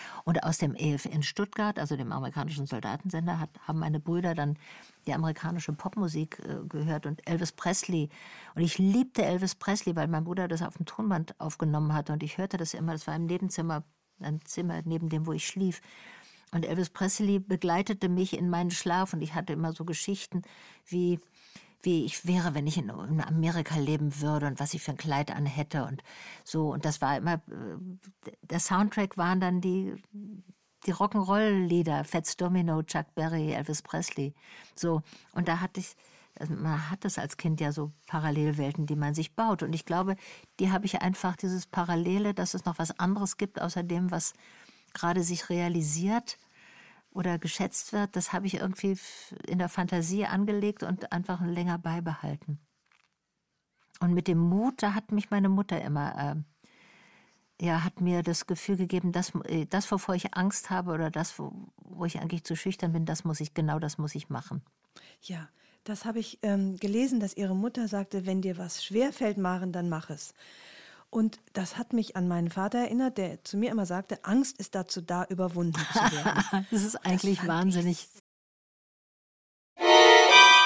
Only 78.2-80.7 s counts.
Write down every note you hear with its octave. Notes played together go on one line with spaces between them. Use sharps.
F4 F#4 A4 A#4 D#5 B6
B5 D6 D#6 G6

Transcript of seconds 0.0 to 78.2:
Und aus dem EF in Stuttgart, also dem amerikanischen Soldatensender, hat, haben meine Brüder dann die amerikanische Popmusik äh, gehört und Elvis Presley. Und ich liebte Elvis Presley, weil mein Bruder das auf dem Tonband aufgenommen hatte und ich hörte das immer, das war im Nebenzimmer, ein Zimmer neben dem, wo ich schlief. Und Elvis Presley begleitete mich in meinen Schlaf und ich hatte immer so Geschichten wie, wie ich wäre, wenn ich in Amerika leben würde und was ich für ein Kleid anhätte und so. Und das war immer, äh, der Soundtrack waren dann die, die Rock'n'Roll-Lieder, Fats Domino, Chuck Berry, Elvis Presley. So. Und da hatte ich, also man hat das als Kind ja so Parallelwelten, die man sich baut. Und ich glaube, die habe ich einfach dieses Parallele, dass es noch was anderes gibt, außer dem, was gerade sich realisiert oder geschätzt wird, das habe ich irgendwie in der Fantasie angelegt und einfach länger beibehalten. Und mit dem Mut, da hat mich meine Mutter immer, äh, ja, hat mir das Gefühl gegeben, dass äh, das, wovor ich Angst habe oder das, wo, wo ich eigentlich zu schüchtern bin, das muss ich, genau das muss ich machen. Ja, das habe ich ähm, gelesen, dass ihre Mutter sagte, wenn dir was schwerfällt, Maren, dann mach es. Und das hat mich an meinen Vater erinnert, der zu mir immer sagte, Angst ist dazu da, überwunden zu werden. das ist eigentlich das wahnsinnig.